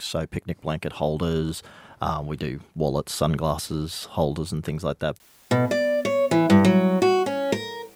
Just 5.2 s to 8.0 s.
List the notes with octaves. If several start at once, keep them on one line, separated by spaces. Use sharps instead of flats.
B2
D5
C#5
E3
G2
F#3
F#4
C#4
A#4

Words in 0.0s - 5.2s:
So picnic blanket holders. Um, we do wallets, sunglasses, holders, and things like that.